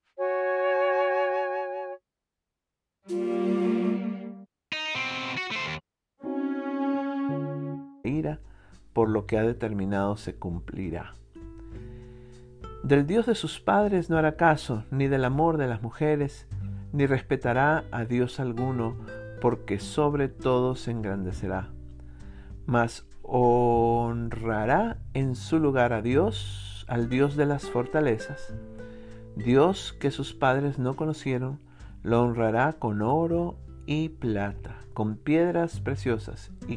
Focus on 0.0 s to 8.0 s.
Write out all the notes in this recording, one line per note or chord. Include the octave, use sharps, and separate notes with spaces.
F#4 C#5 G#5
G3 A#3 F4
D#4
B2 C4
F#4
A3 C5
D#2
C4 C#4 D#4 F#4
D3 F4 C#5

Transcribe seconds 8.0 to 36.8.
ira, por lo que ha determinado se cumplirá. Del Dios de sus padres no hará caso, ni del amor de las mujeres, ni respetará a Dios alguno, porque sobre todo se engrandecerá. Mas honrará en su lugar a Dios, al Dios de las fortalezas. Dios que sus padres no conocieron, lo honrará con oro y plata, con piedras preciosas y